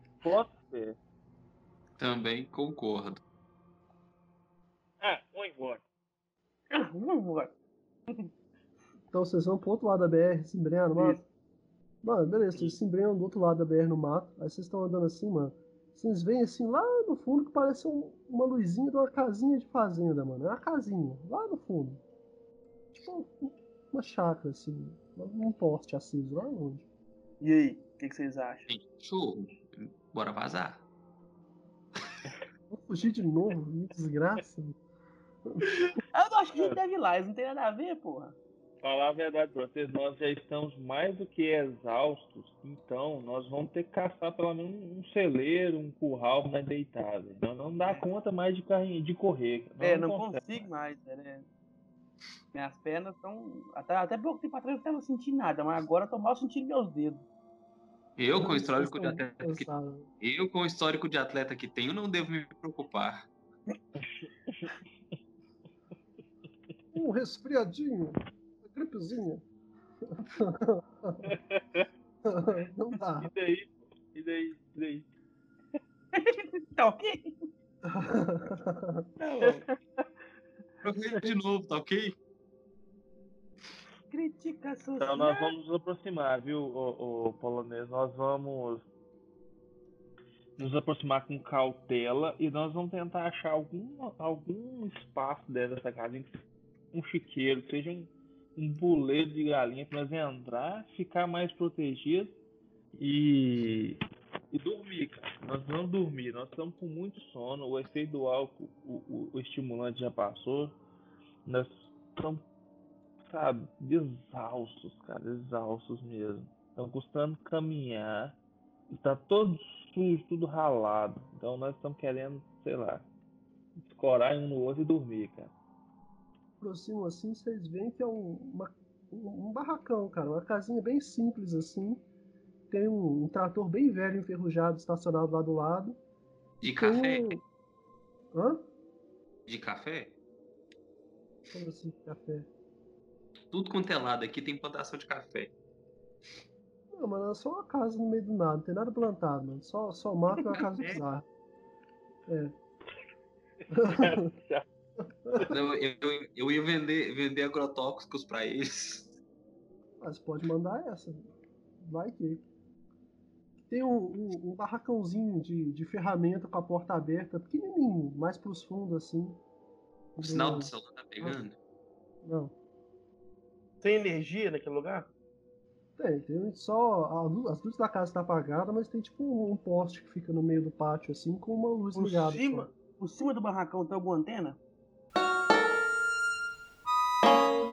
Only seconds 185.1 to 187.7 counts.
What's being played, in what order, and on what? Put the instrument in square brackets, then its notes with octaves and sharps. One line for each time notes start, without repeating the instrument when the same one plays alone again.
[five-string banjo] F#4 [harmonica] F6
[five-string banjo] A4 A#4
[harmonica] B5 D#6
[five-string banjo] A#3 C#4